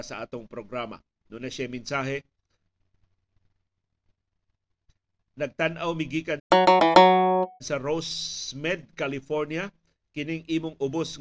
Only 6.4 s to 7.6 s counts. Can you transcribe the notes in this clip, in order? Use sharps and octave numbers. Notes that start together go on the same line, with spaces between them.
F#3
F#3
E3
F#3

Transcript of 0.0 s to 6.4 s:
sa atong programa. Doon na siya mensahe nagtan-aw migikan